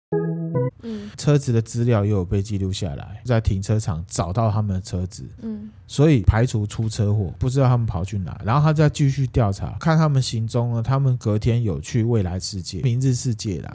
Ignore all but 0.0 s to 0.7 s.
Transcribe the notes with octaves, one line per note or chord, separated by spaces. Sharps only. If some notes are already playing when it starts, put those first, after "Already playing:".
E3 G#4
C3 B4